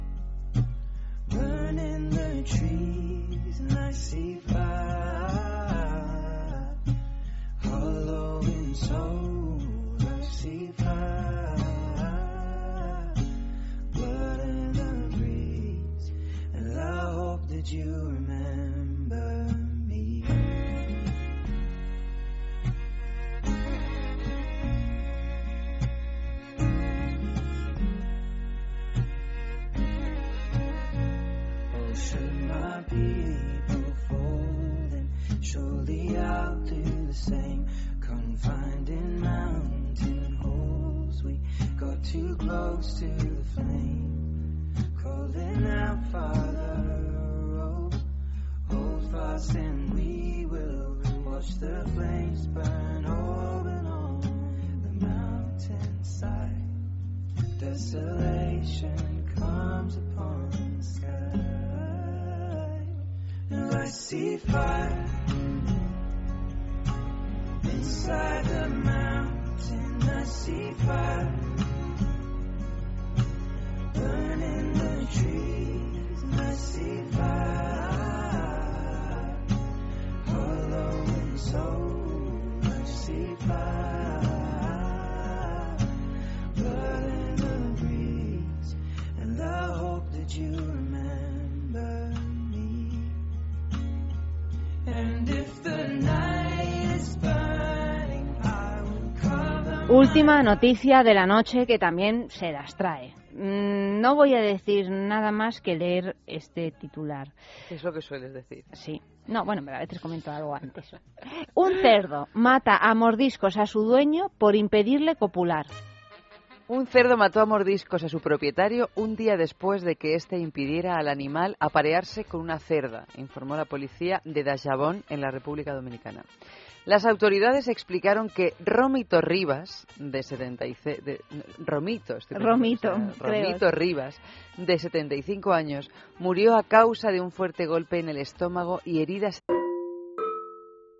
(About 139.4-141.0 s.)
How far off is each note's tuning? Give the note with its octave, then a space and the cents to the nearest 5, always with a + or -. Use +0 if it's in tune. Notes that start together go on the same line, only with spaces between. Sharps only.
F4 +0 C5 +0
A4 +5 E6 -30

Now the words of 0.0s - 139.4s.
burning the trees, and I see fire hollow in soul. I see fire blood in the breeze, and I hope that you remember same. Confined in mountain holes we got too close to the flame. Calling out father oh hold fast and we will watch the flames burn open on the mountainside desolation comes upon the sky. Now I see fire inside the mountain. I see fire burning the trees, I see fire and. I see fire the breeze, and I hope that you remember me. And if the night is burning, Última noticia de la noche que también se las trae. Mm, No voy a decir nada más que leer este titular. Es lo que sueles decir. Sí. No, bueno, a veces comento algo antes. Un cerdo mata a mordiscos a su dueño por impedirle copular. Un cerdo mató a mordiscos a su propietario un día después de que éste impidiera al animal aparearse con una cerda, informó la policía de Dajabón en la República Dominicana. Las autoridades explicaron que Romito Rivas, de 76... De, Romito, estoy Romito, o sea, creo. Romito Rivas, de 75 años, murió a causa de un fuerte golpe en el estómago y heridas